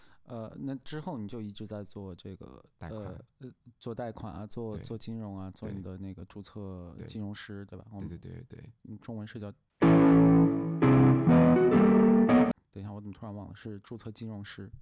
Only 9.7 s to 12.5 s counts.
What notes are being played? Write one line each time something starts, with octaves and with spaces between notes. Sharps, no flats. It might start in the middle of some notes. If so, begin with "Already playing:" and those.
E3 C#4 E4 A4 B4 C#5
C3 C4 D4 E4 G#4
E3 B3 B4 D#5
F#4
G3 A#3 D#4 G4 A4
A#3 B3 A4 C#5 D#5